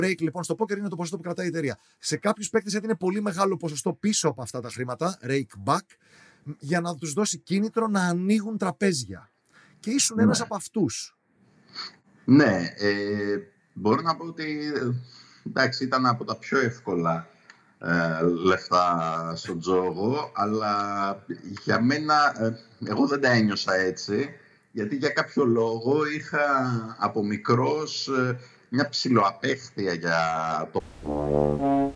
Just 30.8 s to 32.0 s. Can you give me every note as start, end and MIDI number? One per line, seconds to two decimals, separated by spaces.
31.03 31.55 38
31.59 31.83 49